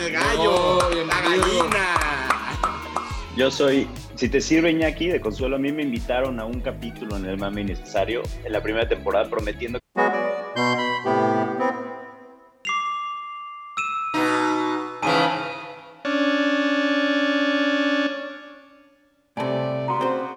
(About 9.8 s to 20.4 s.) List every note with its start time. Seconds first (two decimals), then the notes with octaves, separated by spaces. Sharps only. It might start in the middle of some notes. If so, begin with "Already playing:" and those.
9.97 F#3 G#3 B3 F#4
10.13 D5
10.56 B2 C6 G6
10.78 B5
11.05 A2 C3 B3 G4
11.59 B3 C4
12.65 D6 C7 F7
13.77 E6 D#7 E7
14.14 B2 D#4
15.02 G#2 C#3 E3 G#5 A5 D#7
16.05 C#4 D4
19.37 A2 C3 G3 A3 D5 G#5 A5
19.88 C#3 B3 F#4 A#5 C6
20.01 C4 G#4 C5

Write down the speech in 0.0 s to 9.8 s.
el gallo, la gallina. Yo soy si te sirve, Iñaki, de consuelo, a mí me invitaron a un capítulo en el Mame Necesario en la primera temporada prometiendo